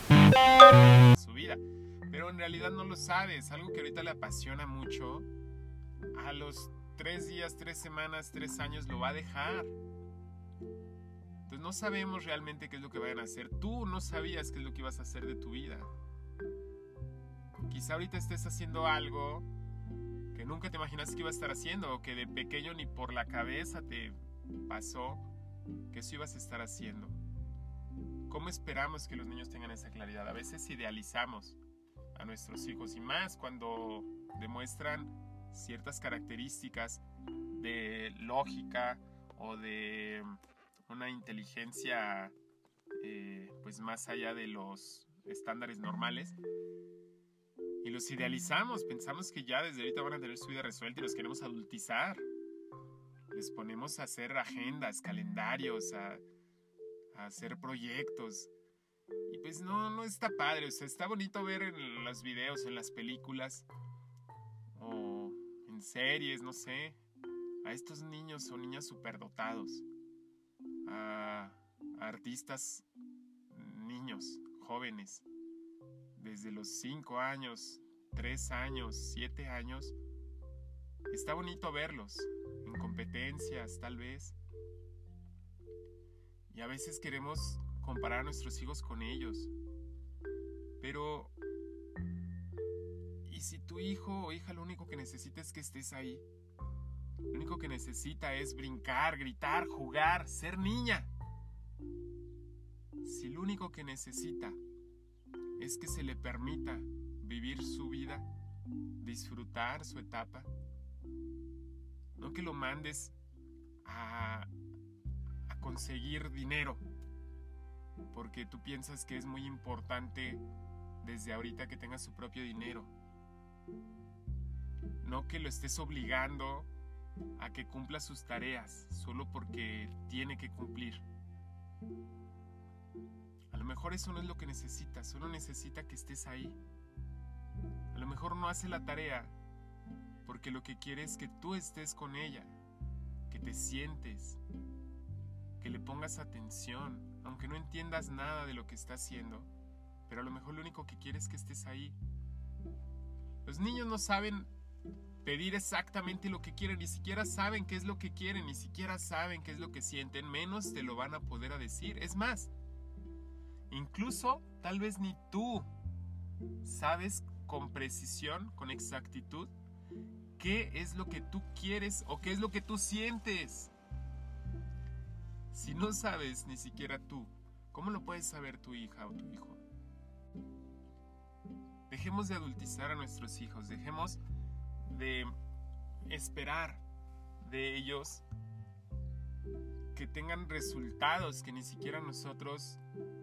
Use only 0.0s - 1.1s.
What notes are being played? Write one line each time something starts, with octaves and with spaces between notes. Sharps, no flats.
G2 D3
C5 G5
C#5 D#6
B2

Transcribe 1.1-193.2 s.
su vida. Pero en realidad no lo sabes, algo que ahorita le apasiona mucho. A los tres días, tres semanas, tres años lo va a dejar. Entonces no sabemos realmente qué es lo que vayan a hacer. Tú no sabías qué es lo que ibas a hacer de tu vida. Quizá ahorita estés haciendo algo que nunca te imaginaste que iba a estar haciendo o que de pequeño ni por la cabeza te pasó que eso ibas a estar haciendo. ¿Cómo esperamos que los niños tengan esa claridad? A veces idealizamos a nuestros hijos y más cuando demuestran ciertas características de lógica o de una inteligencia eh, pues más allá de los estándares normales y los idealizamos, pensamos que ya desde ahorita van a tener su vida resuelta y los queremos adultizar. Les ponemos a hacer agendas, calendarios, a, a hacer proyectos. Y pues no, no está padre, o sea, está bonito ver en los videos, en las películas, series, no sé, a estos niños o niñas superdotados, a, a artistas niños, jóvenes, desde los 5 años, 3 años, 7 años. Está bonito verlos, en competencias tal vez. Y a veces queremos comparar a nuestros hijos con ellos. Pero y si tu hijo o hija lo único que necesita es que estés ahí, lo único que necesita es brincar, gritar, jugar, ser niña. Si lo único que necesita es que se le permita vivir su vida, disfrutar su etapa, no que lo mandes a, conseguir dinero, porque tú piensas que es muy importante desde ahorita que tenga su propio dinero no que lo estés obligando a que cumpla sus tareas solo porque tiene que cumplir. Mejor eso no es lo que necesita, solo necesita que estés ahí. A lo mejor no hace la tarea porque lo que quiere es que tú estés con ella, que te sientes, que le pongas atención, aunque no entiendas nada de lo que está haciendo, pero a lo mejor lo único que quiere es que estés ahí los niños no saben pedir exactamente lo que quieren, ni siquiera saben qué es lo que quieren, ni siquiera saben qué es lo que sienten, menos te lo van a poder decir. Es más, incluso tal vez ni tú sabes con precisión, con exactitud, qué es lo que tú quieres o qué es lo que tú sientes. Si no sabes ni siquiera tú, ¿cómo lo puedes saber tu hija o tu hijo? Dejemos de adultizar a nuestros hijos, dejemos de esperar de ellos que tengan resultados que ni siquiera nosotros